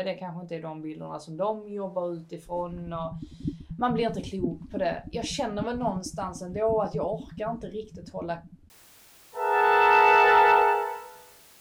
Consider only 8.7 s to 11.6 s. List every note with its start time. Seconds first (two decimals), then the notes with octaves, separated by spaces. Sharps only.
9.35 G#4 A#4 B4 E5 F#5 A5